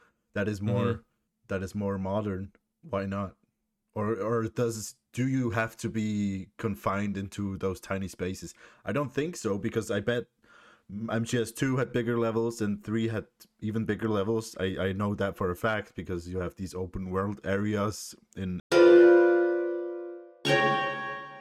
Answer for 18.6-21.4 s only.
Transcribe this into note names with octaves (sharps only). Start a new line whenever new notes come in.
F4 B4 C5 D5
C#5 G5 A#5 C#6